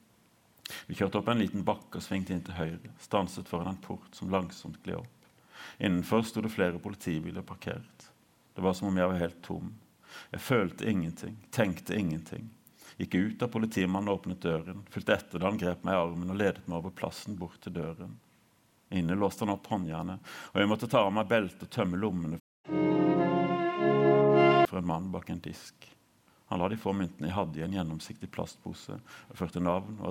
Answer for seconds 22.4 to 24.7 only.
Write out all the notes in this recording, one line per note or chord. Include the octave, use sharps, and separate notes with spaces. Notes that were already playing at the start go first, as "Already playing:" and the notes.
F#2 C#3 F3 D#4
F4
C#3 F3 G#3
F4